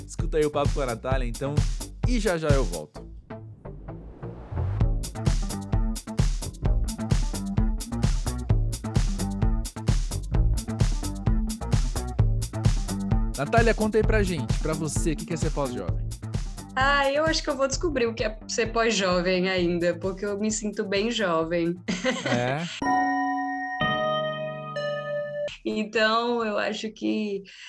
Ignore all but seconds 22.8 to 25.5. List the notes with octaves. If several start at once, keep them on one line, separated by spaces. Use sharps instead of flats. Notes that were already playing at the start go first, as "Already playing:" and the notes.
C#4 F#5 B5 A#6
D3 G3 A3 D#5
D5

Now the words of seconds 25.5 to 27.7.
então, eu acho que